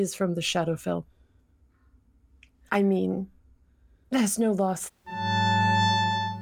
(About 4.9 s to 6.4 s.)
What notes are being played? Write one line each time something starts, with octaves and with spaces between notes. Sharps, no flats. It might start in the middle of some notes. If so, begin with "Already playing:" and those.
G#2 F#3 A5